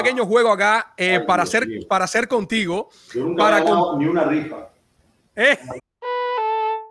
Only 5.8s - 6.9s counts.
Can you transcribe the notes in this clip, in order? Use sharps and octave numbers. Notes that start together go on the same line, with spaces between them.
B4
A4